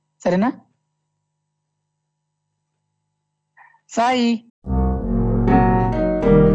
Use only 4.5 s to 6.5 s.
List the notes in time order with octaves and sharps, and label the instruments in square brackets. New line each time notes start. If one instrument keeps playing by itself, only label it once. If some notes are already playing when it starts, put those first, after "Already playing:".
[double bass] C2 F2
F#1 A#2
[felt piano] C3 F#3
[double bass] F#3 [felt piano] D#4
[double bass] F1 D#3 [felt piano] G3 A#3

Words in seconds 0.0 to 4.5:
సరేనా? సాయి